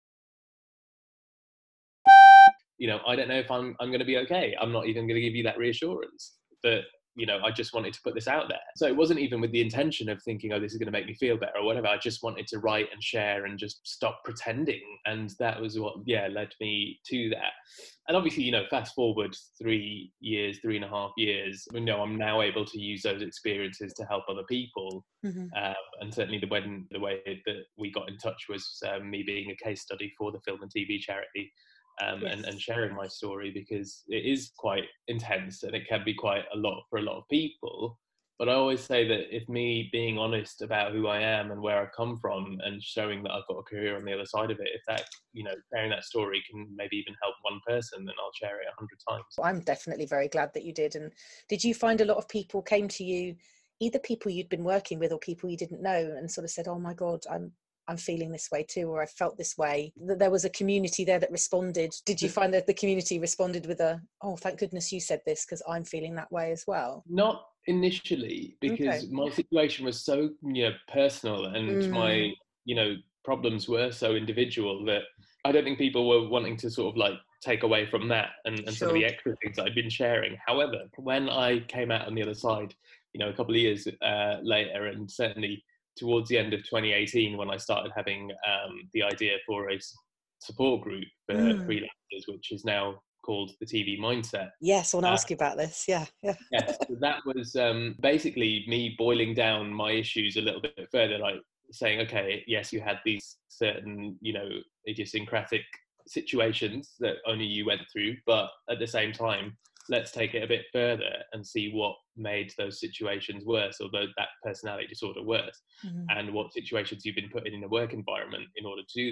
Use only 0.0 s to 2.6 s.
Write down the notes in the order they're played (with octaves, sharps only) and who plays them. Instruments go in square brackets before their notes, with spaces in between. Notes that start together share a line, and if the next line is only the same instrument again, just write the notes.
[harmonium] G5